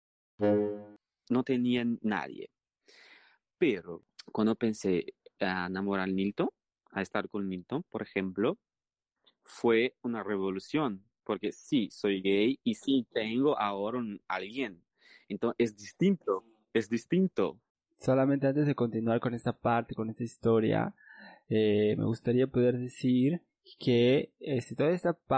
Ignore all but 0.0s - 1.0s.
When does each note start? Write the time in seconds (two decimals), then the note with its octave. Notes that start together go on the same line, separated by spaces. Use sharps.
0.42 G#2